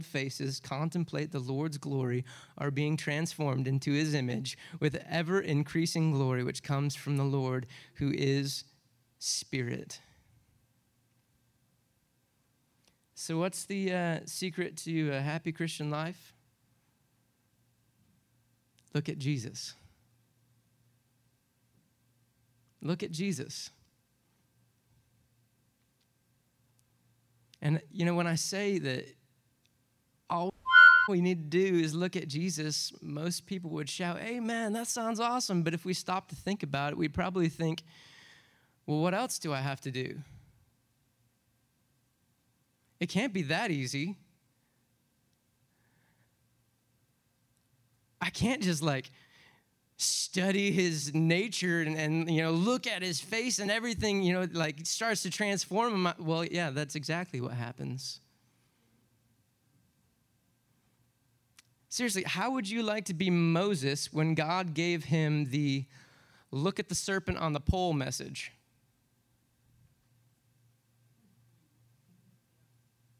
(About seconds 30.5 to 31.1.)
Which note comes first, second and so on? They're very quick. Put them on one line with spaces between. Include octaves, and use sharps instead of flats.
C6 F6 F#6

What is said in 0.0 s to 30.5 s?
faces contemplate the Lord's glory are being transformed into his image with ever increasing glory which comes from the Lord who is spirit." So what's the uh, secret to a happy Christian life? Look at Jesus. Look at Jesus. And, you know, when I say that all